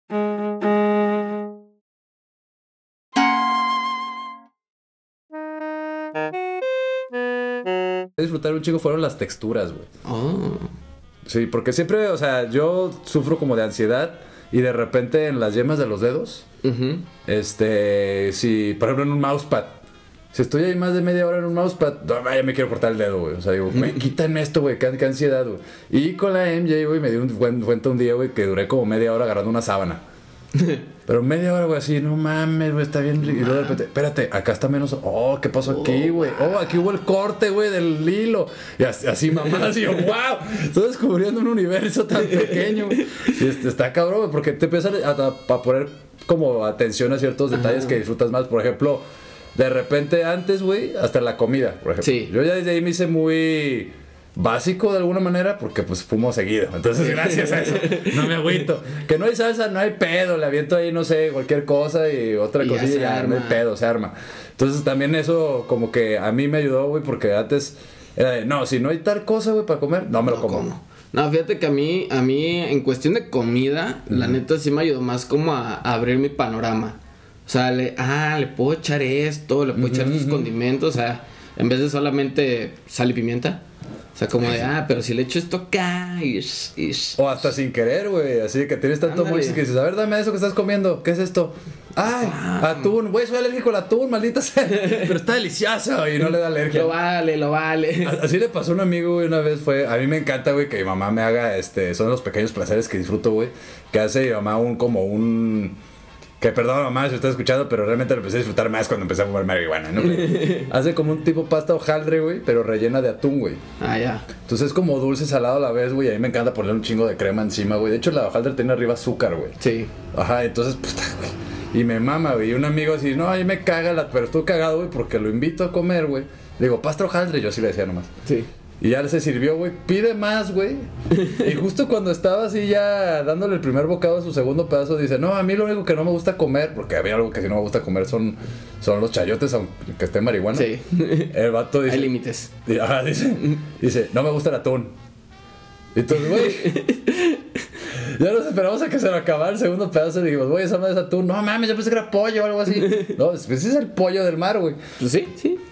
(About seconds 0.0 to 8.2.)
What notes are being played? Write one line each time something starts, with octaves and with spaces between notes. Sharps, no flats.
G#3
G#3
A#3 C#4 F#5 C6
D#4
D#4
D#3
F#4
C5
B3
F#3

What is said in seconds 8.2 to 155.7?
a disfrutar un chingo fueron las texturas, güey. Oh. Sí, porque siempre, o sea, yo sufro como de ansiedad y de repente en las yemas de los dedos, este, si, por ejemplo, en un mousepad, si estoy ahí más de media hora en un mousepad, ya me quiero cortar el dedo, güey. O sea, digo, güey, quítame esto, güey, qué, qué ansiedad, güey. Y con la MJ, güey, me di un buen cuenta un día, güey, que duré como media hora agarrando una sábana. Pero media hora, güey, así, no mames, güey, está bien. Y luego de repente, espérate, acá está menos. Oh, ¿qué pasó aquí, güey? Oh, aquí hubo el corte, güey, del hilo. Y así, así mamá, así, yo, wow, estoy descubriendo un universo tan pequeño. Y este, está cabrón, güey, porque te empiezan a, a- a poner como atención a ciertos detalles que disfrutas más. Por ejemplo, de repente antes, güey, hasta la comida, por ejemplo. Sí. Yo ya desde ahí me hice muy básico de alguna manera porque pues fumo seguido. Entonces, gracias a eso, no me agüito. Que no hay salsa, no hay pedo. Le aviento ahí, no sé, cualquier cosa y otra Y ya cosilla, se ya no hay pedo, se arma. Entonces, también eso como que a mí me ayudó, güey, porque antes era de, no, si no hay tal cosa, güey, para comer, no me lo como. como. No, fíjate que a mí, a mí, en cuestión de comida, la neta sí me ayudó más como a, a abrir mi panorama. O sea, le, ah, le puedo echar esto, le puedo echar estos condimentos, o sea, en vez de solamente sal y pimienta. O sea, como de, ah, pero si le echo esto acá, O hasta sin querer, güey. Así que tienes tanto mochis que dices, a ver, dame eso que estás comiendo. ¿Qué es esto? Ay, atún. Güey, soy alérgico al atún, maldita sea. Pero está delicioso y no le da alergia. lo vale, lo vale. Así le pasó a un amigo, güey, una vez fue. A mí me encanta, güey, que mi mamá me haga este. Son los pequeños placeres que disfruto, güey. Que hace mi mamá un como un. Que perdón, mamá, si estás escuchando, pero realmente lo empecé a disfrutar más cuando empecé a fumar marihuana, ¿no? hace como un tipo pasta hojaldre, güey, pero rellena de atún, güey. Ah, ya. Entonces es como dulce salado a la vez, güey. A mí me encanta ponerle un chingo de crema encima, güey. De hecho, la hojaldre tiene arriba azúcar, güey. Sí. Ajá, entonces, puta, güey. Y me mama, güey. Y un amigo así, no, ahí me caga, la... pero estoy cagado, güey, porque lo invito a comer, güey. Le digo, pasta hojaldre, yo sí le decía nomás. Sí. Y ya se sirvió, güey. Pide más, güey. Y justo cuando estaba así ya dándole el primer bocado a su segundo pedazo, dice, no, a mí lo único que no me gusta comer, porque a mí algo que sí no me gusta comer son, son los chayotes, aunque esté marihuana. Sí. El vato dice... Hay límites. Ajá, dice, dice, no me gusta el atún. Y entonces, güey, ya nos esperamos a que se lo acabara el segundo pedazo y dijimos, güey, esa madre es atún. No mames, yo pensé que era pollo o algo así. No, pues ese es el pollo del mar, güey. Pues sí, sí.